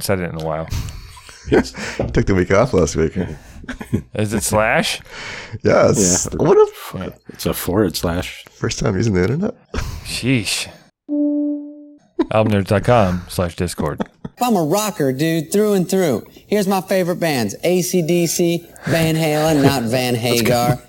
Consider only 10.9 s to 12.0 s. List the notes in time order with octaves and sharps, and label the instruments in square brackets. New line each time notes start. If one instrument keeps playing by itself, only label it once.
[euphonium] D4